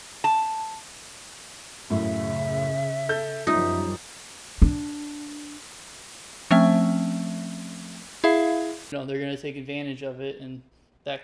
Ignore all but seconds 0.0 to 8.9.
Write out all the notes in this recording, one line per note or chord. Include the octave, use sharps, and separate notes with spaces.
A5
F#2 A2 C#3 E5
A4 G6
F#2 F3 G3 D#4 E5
D4
F3 A3 C4 C#4 E5
E4 G#4 E5 F5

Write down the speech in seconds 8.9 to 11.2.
know, they're going to take advantage of it. And that